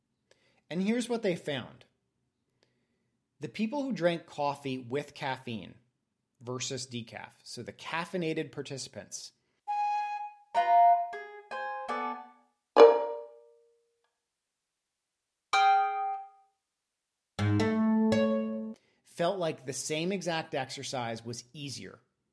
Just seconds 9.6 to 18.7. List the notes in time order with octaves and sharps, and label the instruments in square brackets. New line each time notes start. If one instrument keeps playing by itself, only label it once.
[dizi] G#5
[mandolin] F4 B4 A#5
G#4
C5 G#5
B3 A4 D5 G#5
[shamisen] A#4 D5 G#5
[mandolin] G#4 G5 D#6 F6
[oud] G#2
A3
C#5